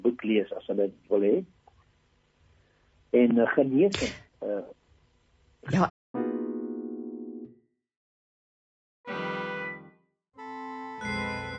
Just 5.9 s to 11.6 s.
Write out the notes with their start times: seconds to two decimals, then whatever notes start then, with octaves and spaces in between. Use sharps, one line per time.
6.14 A#3 B3 D#4 F4 F#4 G#4
9.07 F2 D#3 G3 B4
10.38 C4 A4 B5
11.01 B1 F2 G#3 C4 B4 F#6 C7